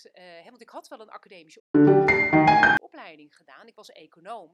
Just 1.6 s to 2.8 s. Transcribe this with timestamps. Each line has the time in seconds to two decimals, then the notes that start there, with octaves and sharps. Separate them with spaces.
1.74 D3
1.87 G3
2.08 C7
2.33 D#3
2.47 G#5
2.63 G6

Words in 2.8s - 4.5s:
opleiding gedaan. Ik was econoom.